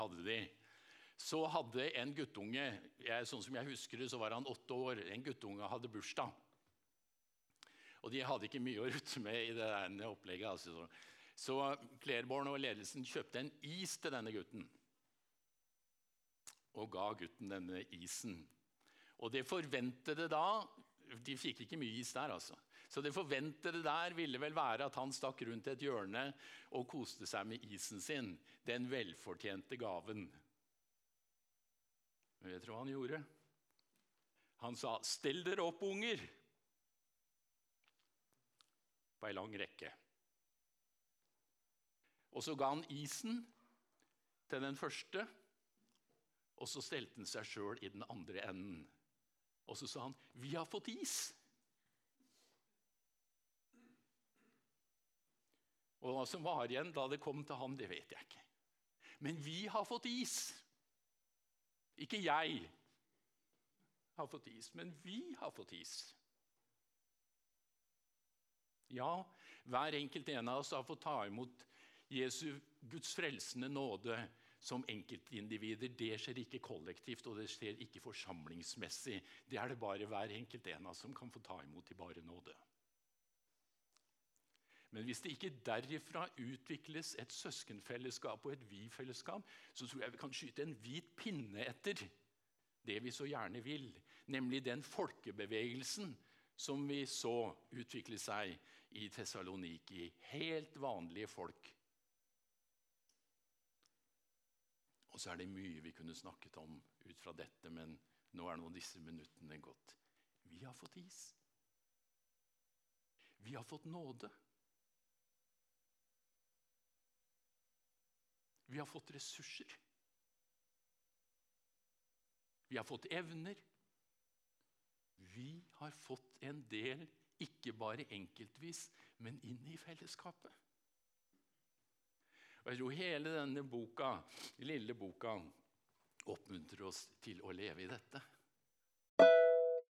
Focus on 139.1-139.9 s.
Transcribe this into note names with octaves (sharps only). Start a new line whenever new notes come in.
B4 E5